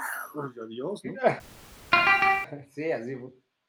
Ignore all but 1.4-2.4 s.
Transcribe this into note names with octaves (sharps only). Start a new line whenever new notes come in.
F4
G4
G4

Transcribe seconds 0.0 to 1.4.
adiós, ¿no?